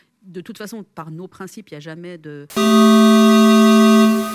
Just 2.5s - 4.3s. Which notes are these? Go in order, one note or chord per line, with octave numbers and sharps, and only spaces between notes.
A3 G4 D#6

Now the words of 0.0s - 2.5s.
De toute façon, par nos principes, il n'y a jamais